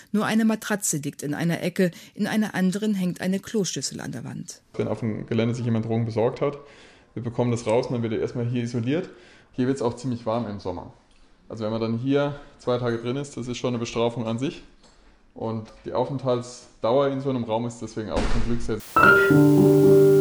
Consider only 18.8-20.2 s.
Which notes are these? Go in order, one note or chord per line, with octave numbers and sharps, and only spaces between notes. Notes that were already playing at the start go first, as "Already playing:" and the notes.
E6
G3 F6
D3
G3
G3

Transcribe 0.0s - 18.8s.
nur eine Matratze liegt in einer Ecke, in einer anderen hängt eine Kloschüssel an der Wand. Wenn auf dem Gelände sich jemand Drogen besorgt hat, wir bekommen das raus und dann wird er erstmal hier isoliert. Hier wird es auch ziemlich warm im Sommer. Also wenn man dann hier zwei Tage drin ist, das ist schon eine Bestrafung an sich. Und die Aufenthaltsdauer in so einem Raum ist deswegen auch zum Glück sehr,